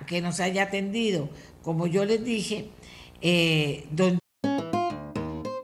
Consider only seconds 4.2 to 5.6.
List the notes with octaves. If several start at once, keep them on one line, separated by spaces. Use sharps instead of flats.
C#4
E3
F4
D2
D#2
C5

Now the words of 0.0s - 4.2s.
que nos haya atendido. Como yo les dije, eh, don